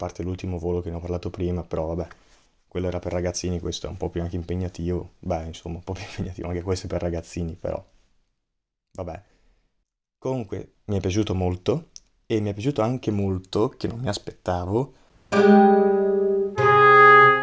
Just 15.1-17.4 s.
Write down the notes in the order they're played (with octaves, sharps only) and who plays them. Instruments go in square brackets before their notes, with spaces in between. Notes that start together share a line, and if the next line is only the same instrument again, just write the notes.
[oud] G3 G#3 G4
[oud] C3 [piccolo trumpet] G#4